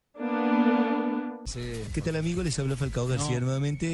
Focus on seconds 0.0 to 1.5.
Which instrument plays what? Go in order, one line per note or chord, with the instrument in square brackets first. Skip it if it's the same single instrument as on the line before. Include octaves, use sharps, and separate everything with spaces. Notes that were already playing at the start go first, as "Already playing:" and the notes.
[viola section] A#3 B3 D4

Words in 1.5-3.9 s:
sé. ¿Qué tal amigo? Les habla Falcao García No. nuevamente